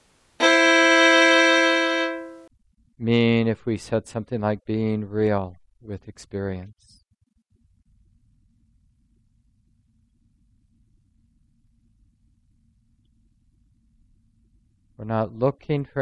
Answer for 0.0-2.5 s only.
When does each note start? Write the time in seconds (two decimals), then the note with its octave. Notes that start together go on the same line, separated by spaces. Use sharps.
0.40 E4 C5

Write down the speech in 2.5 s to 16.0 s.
mean if we said something like being real with experience. We're not looking for